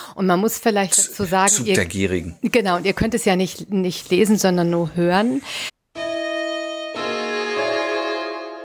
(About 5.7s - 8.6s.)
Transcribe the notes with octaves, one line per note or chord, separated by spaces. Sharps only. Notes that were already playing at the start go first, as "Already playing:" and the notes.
E4 D#5
A#3 D#4 F4 F#4 G#4 C5 E6
E4 C#5 D5